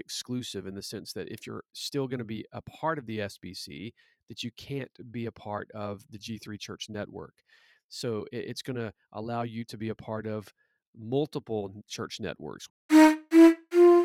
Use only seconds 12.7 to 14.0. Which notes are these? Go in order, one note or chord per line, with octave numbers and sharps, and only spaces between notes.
D#4
E4
F4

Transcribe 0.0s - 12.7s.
exclusive in the sense that if you're still going to be a part of the SBC, that you can't be a part of the G3 Church Network. So it's going to allow you to be a part of multiple church networks.